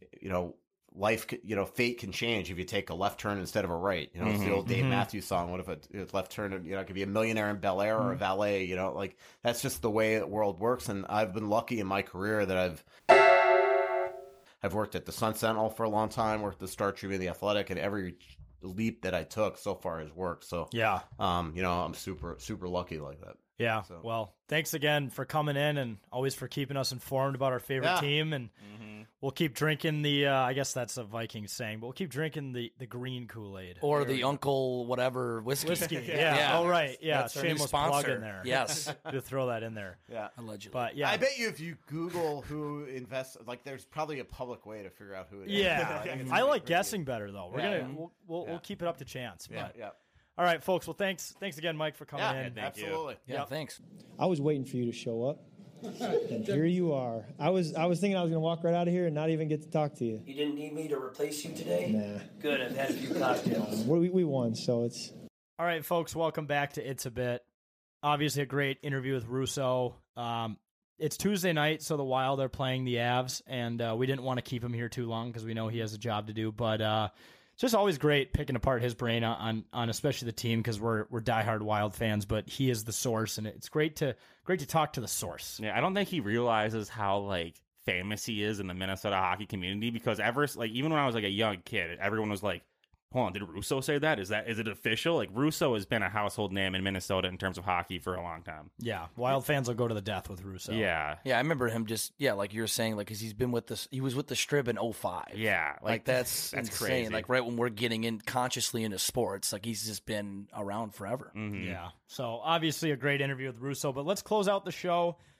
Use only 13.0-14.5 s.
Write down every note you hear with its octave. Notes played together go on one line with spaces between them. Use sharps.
F#4 G4 C#5 E5 F5 A5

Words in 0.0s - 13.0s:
you know, life, you know, fate can change if you take a left turn instead of a right. You know, it's the Mhm. old Dave Mhm. Matthews song. What if a left turn, you know, it could be a millionaire in Bel Air or a valet. You know, like that's just the way the world works. And I've been lucky in my career that I've